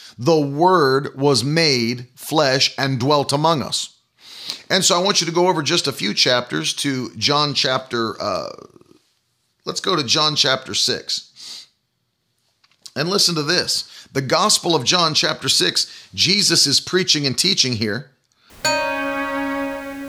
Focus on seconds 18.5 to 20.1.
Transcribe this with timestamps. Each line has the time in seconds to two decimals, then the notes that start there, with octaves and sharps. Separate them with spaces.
18.65 C#4 D#4 G6 D#7